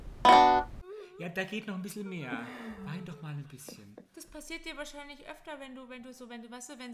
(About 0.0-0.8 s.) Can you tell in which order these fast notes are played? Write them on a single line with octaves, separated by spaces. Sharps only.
B3 F#4 D4